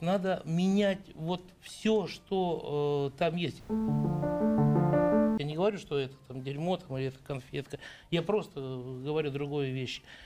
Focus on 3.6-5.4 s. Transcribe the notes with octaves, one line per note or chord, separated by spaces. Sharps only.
A3
D3
F3
D4
A3
D3
F3
D4
A3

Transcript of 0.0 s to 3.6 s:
Надо менять вот все, что э, там есть.